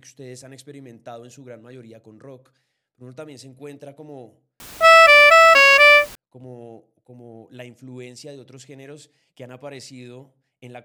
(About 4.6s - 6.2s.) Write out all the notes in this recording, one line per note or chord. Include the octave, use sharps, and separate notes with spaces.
E5
D5
E5
C#5
D5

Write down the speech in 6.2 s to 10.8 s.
como, como la influencia de otros géneros que han aparecido en la